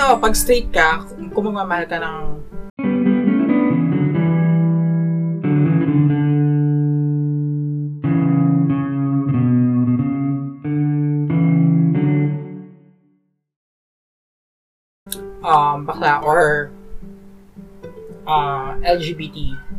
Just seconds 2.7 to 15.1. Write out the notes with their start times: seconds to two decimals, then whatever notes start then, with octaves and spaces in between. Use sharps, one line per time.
2.79 C#4
2.84 G3 B3
3.06 G3 B3
3.27 A3 C#4
3.40 E4
3.48 B3 D4
3.70 C#3 E3
3.92 D3 F#3
4.15 E3 G3
5.44 D3 F#3
5.65 C#3 E3
5.81 E3
5.88 D3
6.10 D3
8.04 C#3 E3
8.70 C#3
9.29 C#3
9.34 B2
9.87 B2
9.99 C#3
10.65 D3
11.30 C#3 E3
11.95 D3 F#3